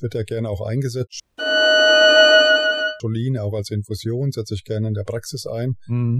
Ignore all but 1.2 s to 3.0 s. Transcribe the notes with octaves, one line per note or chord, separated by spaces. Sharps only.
D#5 F#6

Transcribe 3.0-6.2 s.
Cholin auch als Infusion setze ich gerne in der Praxis ein mhm.